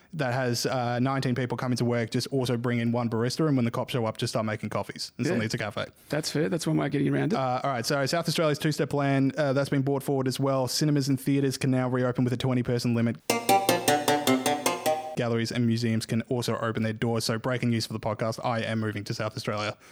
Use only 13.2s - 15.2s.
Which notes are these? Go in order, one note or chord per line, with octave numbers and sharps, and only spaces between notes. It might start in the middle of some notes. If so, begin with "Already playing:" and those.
A#3
G3
F3
D3
D3
C3
D3
F3
D#3